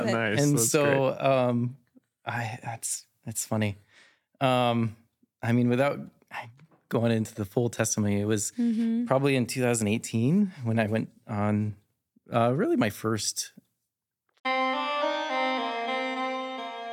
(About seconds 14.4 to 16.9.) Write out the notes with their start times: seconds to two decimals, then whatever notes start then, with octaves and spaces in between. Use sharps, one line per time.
14.45 C4
14.74 D4
15.02 D#4
15.30 C4
15.58 A#3
15.88 C4
16.16 C4
16.58 A#3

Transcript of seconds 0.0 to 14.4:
Nice. and That's so um i that's that's funny um i mean without going into the full testimony it was Mm-hmm. probably in 2018 when i went on uh really my first